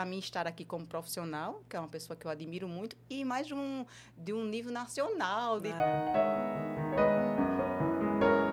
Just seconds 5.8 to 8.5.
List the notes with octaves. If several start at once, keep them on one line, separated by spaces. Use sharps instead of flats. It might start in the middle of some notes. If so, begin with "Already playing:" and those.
Already playing: D#3 D#5 F#5
D#3
F#5
G#3 C#5 E5
B3
D#3
D#3
C#5
G#3 B4 D#5
B3
F#2
C#4
E3
G#3
F#2 A#4 C#5